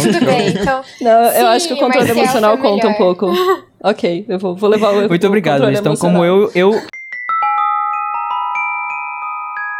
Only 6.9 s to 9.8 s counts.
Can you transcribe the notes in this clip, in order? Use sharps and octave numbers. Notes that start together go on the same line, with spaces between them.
C7
B6
E6
G#5
D#6
D#7
A#5
B5
D7
D#7
D#6
G#6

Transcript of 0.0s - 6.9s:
Tudo bem, então. Não, Sim, eu acho que o controle Marcel emocional foi conta um pouco. Ok, eu vou, vou levar o Muito obrigado, Luiz. Então, como eu, eu